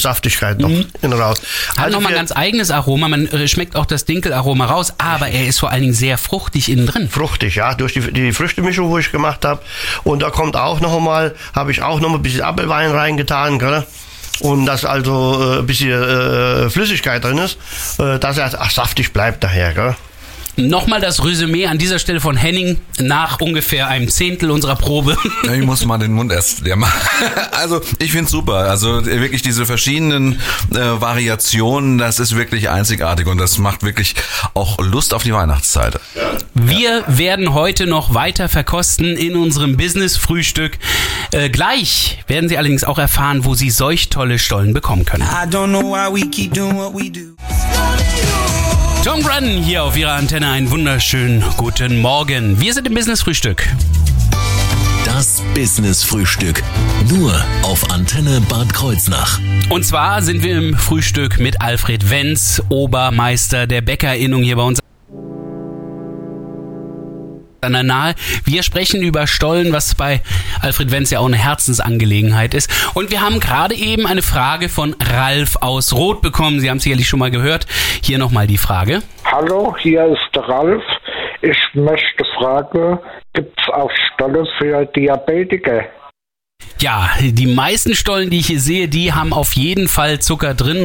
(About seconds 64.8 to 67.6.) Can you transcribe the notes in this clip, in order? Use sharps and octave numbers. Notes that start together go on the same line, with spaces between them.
C#3 E3 G3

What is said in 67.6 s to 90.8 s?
an der Nahe. Wir sprechen über Stollen, was bei Alfred Wenz ja auch eine Herzensangelegenheit ist. Und wir haben gerade eben eine Frage von Ralf aus Rot bekommen. Sie haben sicherlich schon mal gehört. Hier nochmal die Frage. Hallo, hier ist Ralf. Ich möchte fragen, gibt es auch Stolle für Diabetiker? Ja, die meisten Stollen, die ich hier sehe, die haben auf jeden Fall Zucker drin